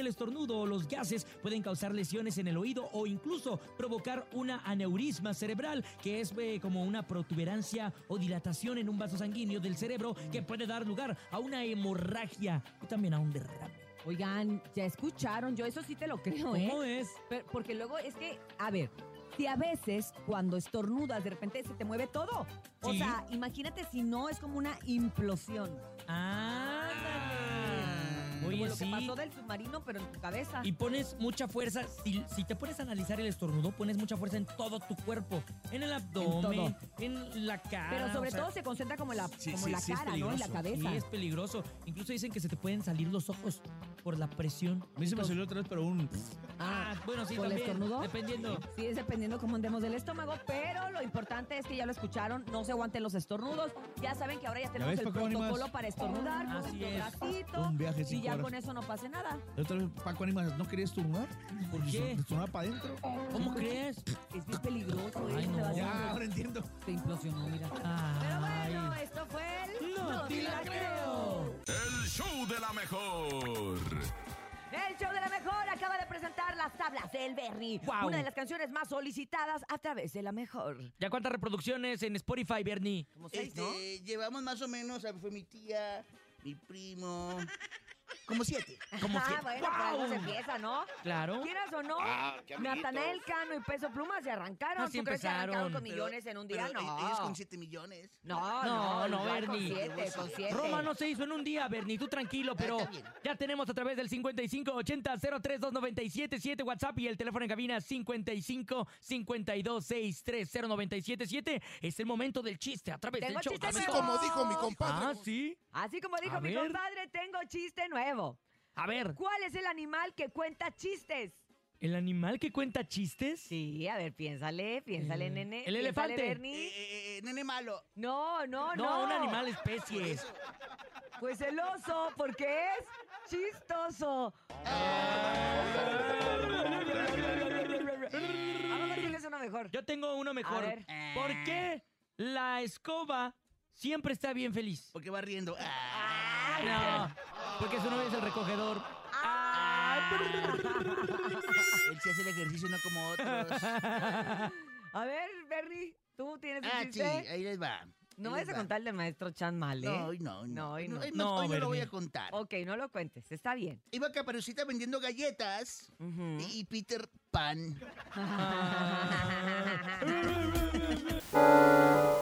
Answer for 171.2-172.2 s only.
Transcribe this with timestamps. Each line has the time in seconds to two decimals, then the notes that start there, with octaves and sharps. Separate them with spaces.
171.34 D3 C#4 D4 G#4 B4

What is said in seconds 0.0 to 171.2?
el estornudo o los gases pueden causar lesiones en el oído o incluso provocar una aneurisma cerebral, que es eh, como una protuberancia o dilatación en un vaso sanguíneo del cerebro que puede dar lugar a una hemorragia y también a un derrame. Oigan, ya escucharon, yo eso sí te lo creo, ¿eh? ¿Cómo es? Pero- porque luego es que, a ver, si a veces cuando estornudas de repente se te mueve todo. O Sí. sea, imagínate si no es como una implosión. Como Oye, lo sí. que pasó del submarino, pero en tu cabeza. Y pones mucha fuerza. Si, si te pones a analizar el estornudo, pones mucha fuerza en todo tu cuerpo. En el abdomen, en, la cara. pero sobre o sea, todo se concentra como en la, sí, como sí, en la sí es cara, ¿no? En la cabeza. Sí, es peligroso. Incluso dicen que se te pueden salir los ojos por la presión. A mí se me salió otra vez, pero un. Ah, bueno, sí, ¿Por el también. estornudo? Dependiendo. Sí, es dependiendo cómo andemos del estómago, pero lo importante es que ya lo escucharon, no se aguanten los estornudos. Ya saben que ahora ya tenemos el protocolo para estornudar, con Así nuestro es. bracito. Un viaje de y ya con eso no pase nada. La otra vez Paco Animas no quería estornudar. ¿Por qué? Estornudaba para adentro. ¿Cómo crees? Es bien peligroso, Ay, ¿eh? no. Te Ya, ahora entiendo. Se implosionó, mira. Pero bueno, esto fue el... No te la creo. El show de la mejor. El show de la mejor acaba de presentar las tablas del Bernie. Guau. Una de las canciones más solicitadas a través de la mejor. ¿Ya cuántas reproducciones en Spotify, Bernie? Como seis, Este, ¿no? llevamos más o menos, fue mi tía, mi primo, como siete. Como ah, que- bueno, por algo se empieza, ¿no? Claro. Quieras o no, Ah, qué amiguitos. Natanael Cano y Peso Pluma se arrancaron. Así ¿Tú crees que arrancaron empezaron. con millones en un día? Pero no. Ellos con siete millones. No, No, no, no, igual Bernie. Con siete, con siete. Roma no se hizo en un día, Bernie, tú tranquilo, pero está bien. ya tenemos a través del 5580 032 WhatsApp y el teléfono en cabina 55 52 63 0977. Es el momento del chiste a través Tengo del show. chiste Así nuevo. como dijo mi compadre. Ah, sí. Así como dijo A mi ver. compadre, tengo chiste nuevo. A ver, ¿Cuál es el animal que cuenta chistes? ¿el animal que cuenta chistes? Sí, a ver, piénsale, piénsale, Eh, nene. el piénsale, elefante. Eh, Bernie. eh, eh, nene malo. No, no, no. No, un animal especie. Pues el oso, porque es chistoso. A ver, tienes uno mejor. Yo tengo uno mejor. A ver. ¿Por qué la escoba siempre está bien feliz? Porque va riendo. Ah, No, porque su novio es el recogedor. él se hace el ejercicio no como otros. A ver, Bernie, tú tienes un Ah, sí, ahí les va. No vayas a va. contar el maestro Chan mal, ¿eh? No, no, No, no. hoy no. Hoy No, hoy no lo voy a contar. Ok, no lo cuentes, está bien. Iba Caperucita vendiendo galletas y Peter Pan.